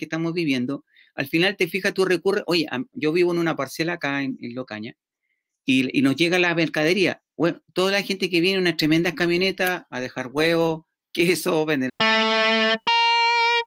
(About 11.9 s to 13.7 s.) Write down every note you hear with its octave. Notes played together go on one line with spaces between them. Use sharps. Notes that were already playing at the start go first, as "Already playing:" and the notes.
A3
A#4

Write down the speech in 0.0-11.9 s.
estamos viviendo, al final te fijas, tú recurres, oye, yo vivo en una parcela acá en, Locaña y, nos llega la mercadería. Bueno, toda la gente que viene en unas tremendas camionetas a dejar huevos, queso, venden